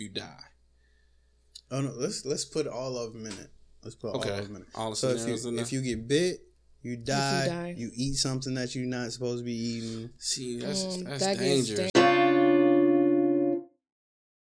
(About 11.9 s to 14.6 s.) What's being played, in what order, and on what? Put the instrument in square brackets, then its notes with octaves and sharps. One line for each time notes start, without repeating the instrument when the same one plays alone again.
[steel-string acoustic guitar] C#3 D4 F4 C#5